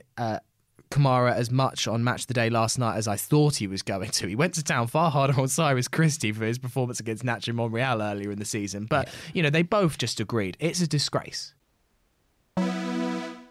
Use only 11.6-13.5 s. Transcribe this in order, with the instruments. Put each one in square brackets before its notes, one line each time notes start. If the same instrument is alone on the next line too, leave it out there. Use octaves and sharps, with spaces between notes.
[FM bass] F#3 [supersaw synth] B3 E4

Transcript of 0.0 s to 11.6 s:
uh, Kamara as much on Match of the Day last night as I thought he was going to. He went to town far harder on Cyrus Christie for his performance against Nacho Monreal earlier in the season, but you know they both just agreed it's a disgrace.